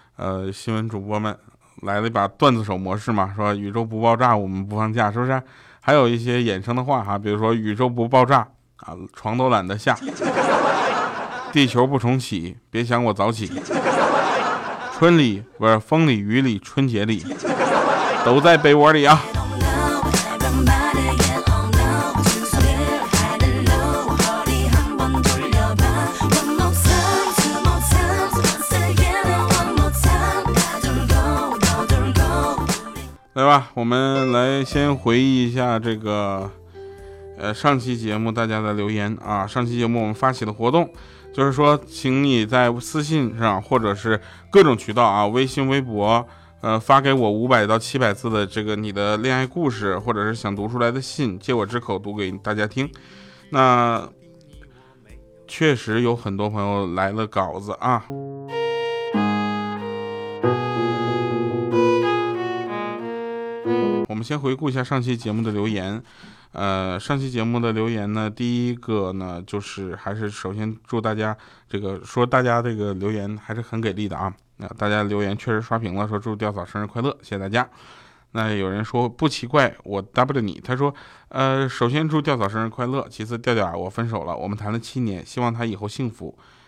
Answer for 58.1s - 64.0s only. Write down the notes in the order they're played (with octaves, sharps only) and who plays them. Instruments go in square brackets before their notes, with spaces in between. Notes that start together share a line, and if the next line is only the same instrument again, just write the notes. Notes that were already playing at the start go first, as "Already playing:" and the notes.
Already playing: [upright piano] C#3
[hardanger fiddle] A#4
[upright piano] G#2 [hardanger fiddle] G#4
[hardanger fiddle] A#4
[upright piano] B2 [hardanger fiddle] G#4
[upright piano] A#2
A#2
B2
A#2
B2
[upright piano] A#2 [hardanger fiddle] B4
[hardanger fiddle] G#4
F#4
G#3
A#3
[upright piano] A#2 [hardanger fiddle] B3
[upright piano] G#3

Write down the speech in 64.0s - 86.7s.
我们先回顾一下上期节目的留言。呃，上期节目的留言呢，第一个呢，就是还是首先祝大家这个说大家这个留言还是很给力的啊，那大家留言确实刷屏了，说祝吊嫂生日快乐，谢谢大家。那有人说不奇怪，我 W 你，他说，呃，首先祝吊嫂生日快乐，其次调调啊，我分手了，我们谈了七年，希望他以后幸福，